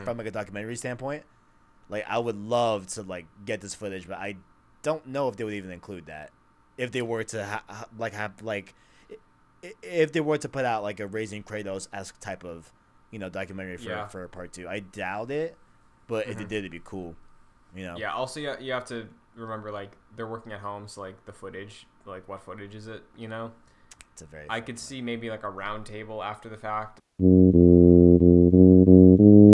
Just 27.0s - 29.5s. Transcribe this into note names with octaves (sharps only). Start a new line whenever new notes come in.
F#2
F2
F2
F#2
F#2
G#2